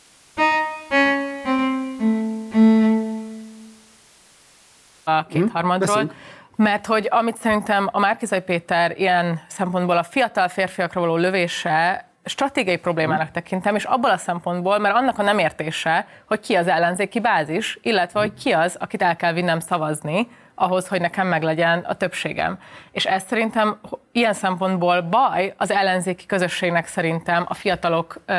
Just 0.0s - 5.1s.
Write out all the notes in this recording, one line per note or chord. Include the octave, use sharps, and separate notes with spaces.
D#4
C#4
C4
A3
A3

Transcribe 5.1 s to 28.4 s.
a kétharmadról, hmm, mert hogy amit szerintem a Márkizai Péter ilyen szempontból a fiatal férfiakra való lövése stratégiai problémának tekintem, és abból a szempontból, mert annak a nem értése, hogy ki az ellenzéki bázis, illetve hogy ki az, akit el kell vinnem szavazni, ahhoz, hogy nekem meglegyen a többségem. És ez szerintem ilyen szempontból baj az ellenzéki közösségnek szerintem a fiatalok